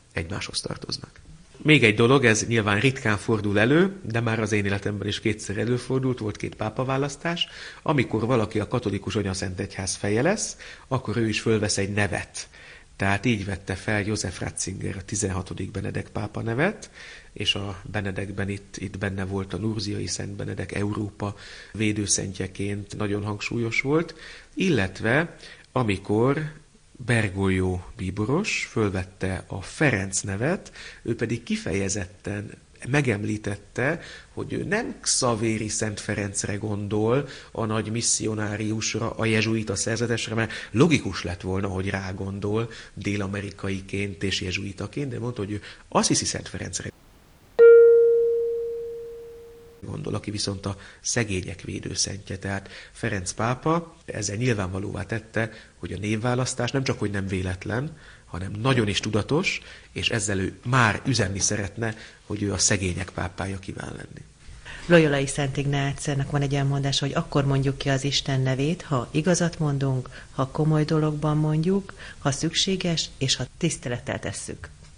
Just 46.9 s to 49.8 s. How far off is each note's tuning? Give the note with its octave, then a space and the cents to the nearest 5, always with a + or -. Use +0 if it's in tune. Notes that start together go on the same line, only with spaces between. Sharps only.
A#4 -5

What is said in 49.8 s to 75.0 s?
gondol, aki viszont a szegények védőszentje. Tehát Ferenc pápa ezzel nyilvánvalóvá tette, hogy a névválasztás nem csak, hogy nem véletlen, hanem nagyon is tudatos, és ezzel ő már üzenni szeretne, hogy ő a szegények pápája kíván lenni. Loyolai Szent Ignácnak van egy elmondás, hogy akkor mondjuk ki az Isten nevét, ha igazat mondunk, ha komoly dologban mondjuk, ha szükséges, és ha tisztelettel tesszük.